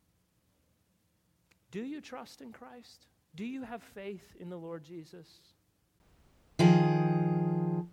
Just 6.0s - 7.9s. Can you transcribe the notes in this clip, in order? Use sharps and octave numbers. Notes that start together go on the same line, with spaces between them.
D#3 F3 G#4